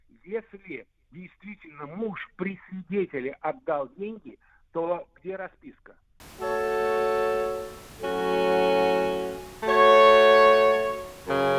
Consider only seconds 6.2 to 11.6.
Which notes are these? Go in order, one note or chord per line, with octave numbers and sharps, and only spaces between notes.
A3 F#4 A4 C#5
A2 F#3 C#4 F#4
A3 F#4 C#5
F#2 C#3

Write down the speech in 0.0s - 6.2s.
Если действительно муж при свидетеле отдал деньги, то где расписка?